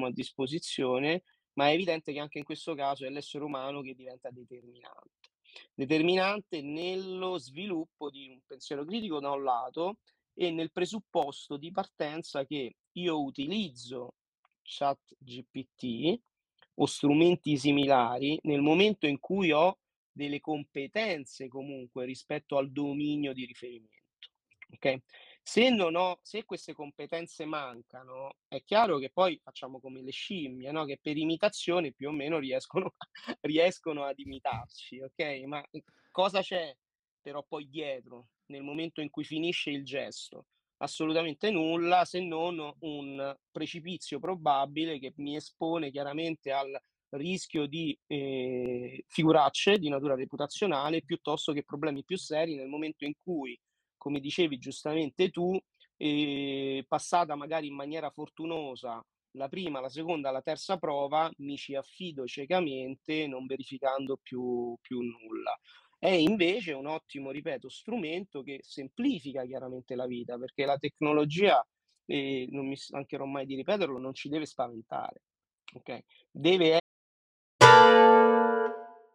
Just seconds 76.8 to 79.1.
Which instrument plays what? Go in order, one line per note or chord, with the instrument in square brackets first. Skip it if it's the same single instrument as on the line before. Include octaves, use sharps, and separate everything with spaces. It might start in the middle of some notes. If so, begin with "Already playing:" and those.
[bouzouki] A#3 A4 B4 D5